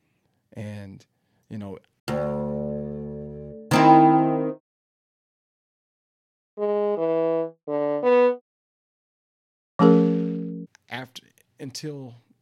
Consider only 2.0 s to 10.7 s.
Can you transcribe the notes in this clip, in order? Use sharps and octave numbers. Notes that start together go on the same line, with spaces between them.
D2
D#3 C4 E4
G#3
E3
D3
B3
F3 A3 C#4 G#4 A#4